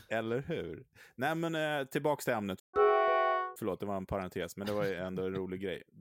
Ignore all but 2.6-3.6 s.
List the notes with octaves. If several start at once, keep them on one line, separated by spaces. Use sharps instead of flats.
F#4 G#4 B4 E5 G5 E6
B4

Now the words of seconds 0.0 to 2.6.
Eller hur? Nej, men eh, tillbaka till ämnet.